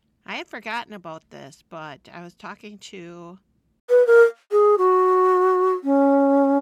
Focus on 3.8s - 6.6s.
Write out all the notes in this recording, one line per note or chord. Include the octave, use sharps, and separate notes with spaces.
B4
A#4
G#4
F#4
C#4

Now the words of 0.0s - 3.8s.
I had forgotten about this, but I was talking to